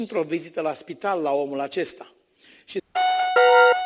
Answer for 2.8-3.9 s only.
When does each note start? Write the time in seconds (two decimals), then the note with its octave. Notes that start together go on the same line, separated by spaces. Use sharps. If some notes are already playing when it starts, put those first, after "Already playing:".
2.95 F#5
3.36 B4 F#5 A#5 F6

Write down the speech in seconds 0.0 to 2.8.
într-o vizită la spital la omul acesta. Și